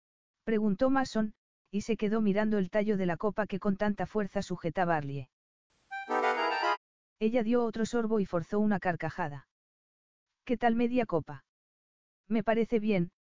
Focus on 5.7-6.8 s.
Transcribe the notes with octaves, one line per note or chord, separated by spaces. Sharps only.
G5
B3 D#4 G4 A4
G4 A4 B4 D#5 F5 F#5
E4 G#4 A#4 A#5
G5 A5 A#5
F4 G#4 D#5 B5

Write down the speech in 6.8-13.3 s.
Ella dio otro sorbo y forzó una carcajada. ¿Qué tal media copa? Me parece bien,